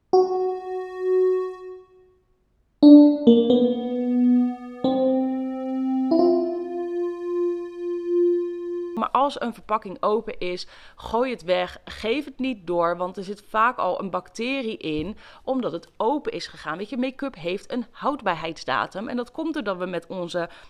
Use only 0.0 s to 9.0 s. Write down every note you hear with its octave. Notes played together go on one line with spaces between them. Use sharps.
F#4
D4
A#3
B3
C4
E4
F4